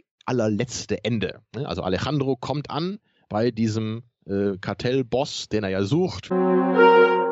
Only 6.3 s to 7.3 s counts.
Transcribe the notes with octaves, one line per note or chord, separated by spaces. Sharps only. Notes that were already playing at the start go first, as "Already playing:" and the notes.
Already playing: F#3 C4
A#4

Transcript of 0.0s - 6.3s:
allerletzte Ende. Ne? Also Alejandro kommt an bei diesem äh, Kartellboss, den er ja sucht.